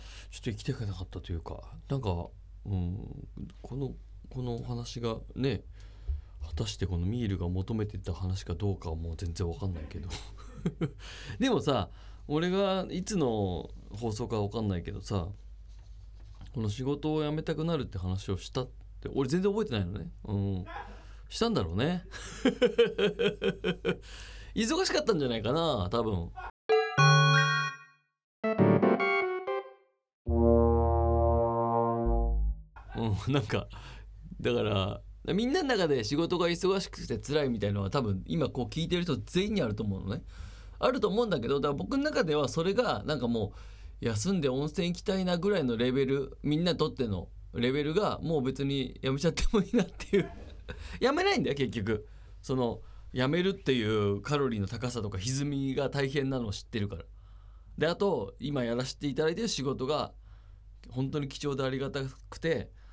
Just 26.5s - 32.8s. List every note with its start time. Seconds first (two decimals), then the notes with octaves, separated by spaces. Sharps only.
26.69 A4 F#5
26.98 D3 C#6 F#6
27.34 F6 G6 A#6
28.44 A3 E5
28.58 A2 D3 D#3 F#3 G3 A#3
28.82 G3 A3 A#3 C4 F4 F#4
29.00 G4 F5 C#6
29.22 F#4
29.47 G4 C5
30.28 D#2 A#2
32.06 G#1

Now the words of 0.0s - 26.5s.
ちょっと生きていけなかったというか。なんか、うん、このこのお話がね果たしてこのミールが求めてた話かどうかはもう全然わかんないけど。でもさ俺がいつの放送かわかんないけどさこの仕事を辞めたくなるって話をしたって俺全然覚えてないのね。うん。したんだろうね。忙しかったんじゃないかな多分。